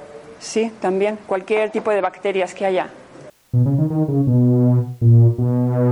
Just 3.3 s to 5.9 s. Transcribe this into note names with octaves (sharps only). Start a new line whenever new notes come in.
B2
C#3
D#3
D#3
C#3
B2
A#2
B2